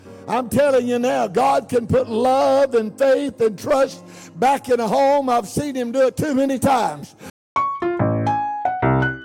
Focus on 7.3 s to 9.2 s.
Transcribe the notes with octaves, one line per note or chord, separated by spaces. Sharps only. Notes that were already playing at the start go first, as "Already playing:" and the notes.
C#6
F4
A1
G#5
F#5
C2
F#6